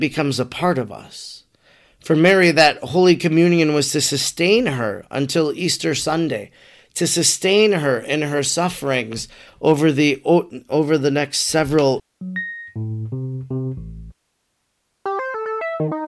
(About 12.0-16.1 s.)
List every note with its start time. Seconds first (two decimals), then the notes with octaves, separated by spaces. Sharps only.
12.21 F#3
12.36 A#6
12.76 A2
13.12 C3
13.50 C3
13.77 A1
15.05 G4
15.19 C5
15.34 A4
15.46 A4
15.61 E5
15.80 D#3
15.92 D#4